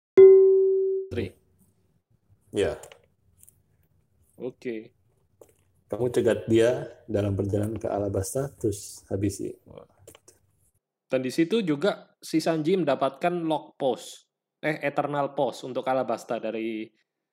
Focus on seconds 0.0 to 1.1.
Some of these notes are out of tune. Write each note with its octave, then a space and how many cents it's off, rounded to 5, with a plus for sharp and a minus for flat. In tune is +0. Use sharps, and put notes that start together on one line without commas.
G4 -35